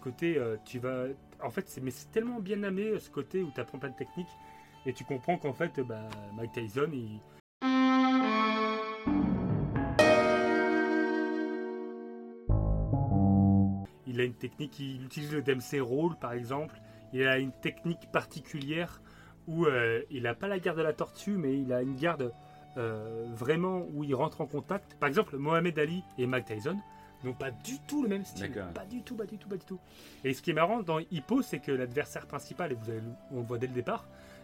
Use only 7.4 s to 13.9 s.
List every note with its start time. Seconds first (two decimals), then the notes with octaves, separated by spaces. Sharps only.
7.62 C4
8.24 A3 C#6
9.06 D#1 G3 B3 D4
9.21 C#2 C#3 F#3 A3
9.35 A#2 F#3
9.49 G#2 D3
9.60 A#1
9.73 D#1 A#2 G3 C#4
9.99 A#3 D#4 F#4 D#5
12.49 G#1
12.93 C#3
13.11 G2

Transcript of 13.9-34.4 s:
il a une technique, il utilise le DMC roll par exemple. Il a une technique particulière où euh, il n'a pas la garde de la tortue, mais il a une garde euh, vraiment où il rentre en contact. Par exemple, Mohamed Ali et Mike Tyson n'ont pas du tout le même style. D'accord. Pas du tout, pas du tout, pas du tout. Et ce qui est marrant dans Hippo, c'est que l'adversaire principal, et vous on le voit dès le départ,